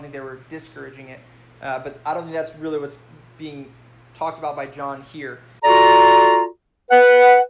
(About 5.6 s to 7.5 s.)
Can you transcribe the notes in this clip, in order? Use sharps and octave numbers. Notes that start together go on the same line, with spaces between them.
F4 F#4 A4 D5 A#5
B4 F#5